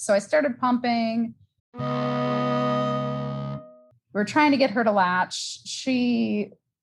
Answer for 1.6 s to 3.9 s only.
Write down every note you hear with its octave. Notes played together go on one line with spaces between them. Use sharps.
C#2 B3 D#5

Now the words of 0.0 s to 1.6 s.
So I started pumping.